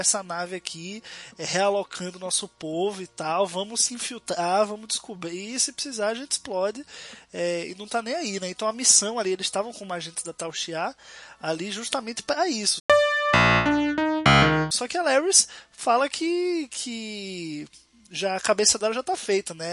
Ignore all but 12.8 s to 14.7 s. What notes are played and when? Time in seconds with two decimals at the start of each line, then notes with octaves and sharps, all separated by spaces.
12.90 D5
13.33 A#1
13.66 D4
13.98 D#4
14.26 C#2
14.42 D#3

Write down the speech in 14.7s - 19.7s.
Só que a Larrys fala que que já a cabeça dela já tá feita, né?